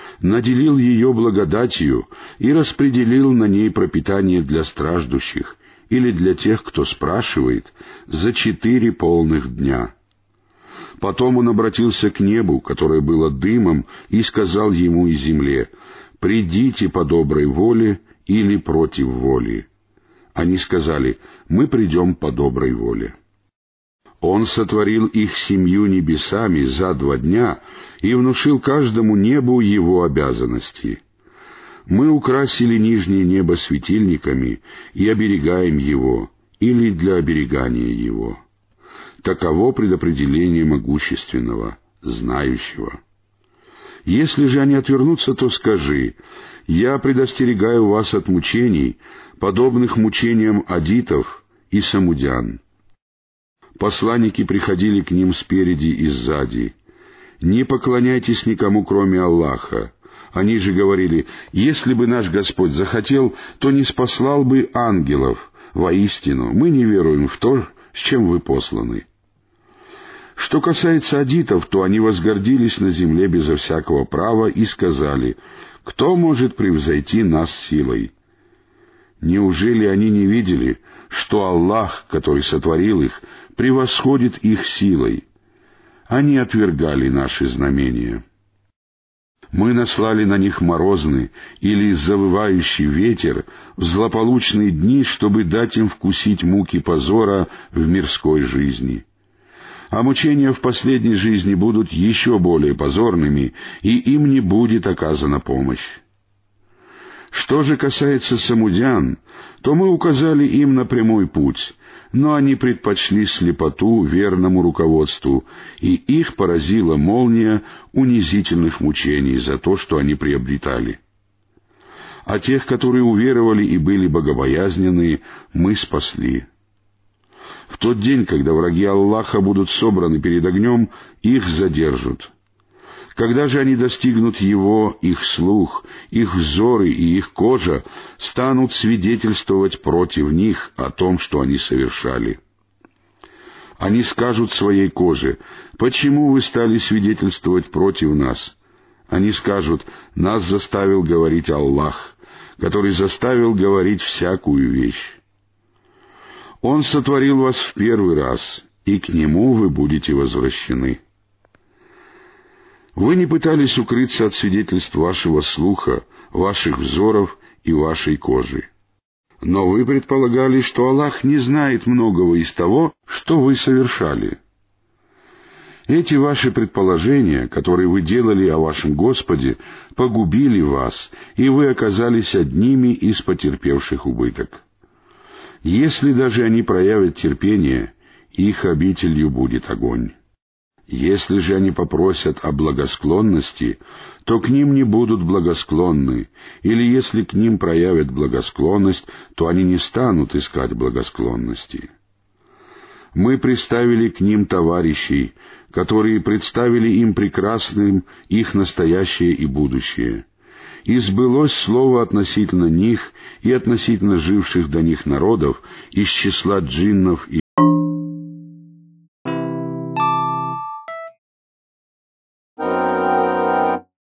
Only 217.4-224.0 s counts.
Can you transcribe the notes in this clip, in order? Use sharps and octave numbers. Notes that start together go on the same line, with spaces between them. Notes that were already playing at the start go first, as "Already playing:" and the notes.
E3 D4
C3 E3 E4
A5 D6
E5
F#2 B3 C4 D#4 A#4 G5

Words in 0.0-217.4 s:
наделил ее благодатью и распределил на ней пропитание для страждущих или для тех, кто спрашивает, за четыре полных дня. Потом он обратился к небу, которое было дымом, и сказал ему и земле, «Придите по доброй воле или против воли». Они сказали, «Мы придем по доброй воле». Он сотворил их семью небесами за два дня и внушил каждому небу его обязанности. Мы украсили нижнее небо светильниками и оберегаем его, или для оберегания его. Таково предопределение могущественного, знающего. Если же они отвернутся, то скажи, «Я предостерегаю вас от мучений, подобных мучениям адитов и самудян». Посланники приходили к ним спереди и сзади. «Не поклоняйтесь никому, кроме Аллаха». Они же говорили, «Если бы наш Господь захотел, то не спаслал бы ангелов. Воистину, мы не веруем в то, с чем вы посланы». Что касается адитов, то они возгордились на земле безо всякого права и сказали, «Кто может превзойти нас силой?» Неужели они не видели, что Аллах, который сотворил их, превосходит их силой? Они отвергали наши знамения. Мы наслали на них морозный или завывающий ветер в злополучные дни, чтобы дать им вкусить муки позора в мирской жизни. А мучения в последней жизни будут еще более позорными, и им не будет оказана помощь. Что же касается самудян, то мы указали им на прямой путь, но они предпочли слепоту верному руководству, и их поразила молния унизительных мучений за то, что они приобретали. А тех, которые уверовали и были богобоязненные, мы спасли. В тот день, когда враги Аллаха будут собраны перед огнем, их задержат— когда же они достигнут его, их слух, их взоры и их кожа станут свидетельствовать против них о том, что они совершали. Они скажут своей коже, «Почему вы стали свидетельствовать против нас?» Они скажут, «Нас заставил говорить Аллах, который заставил говорить всякую вещь». Он сотворил вас в первый раз, и к Нему вы будете возвращены. Вы не пытались укрыться от свидетельств вашего слуха, ваших взоров и вашей кожи. Но вы предполагали, что Аллах не знает многого из того, что вы совершали. Эти ваши предположения, которые вы делали о вашем Господе, погубили вас, и вы оказались одними из потерпевших убыток. Если даже они проявят терпение, их обителью будет огонь. Если же они попросят о благосклонности, то к ним не будут благосклонны, или если к ним проявят благосклонность, то они не станут искать благосклонности. Мы приставили к ним товарищей, которые представили им прекрасным их настоящее и будущее. И сбылось слово относительно них и относительно живших до них народов из числа джиннов и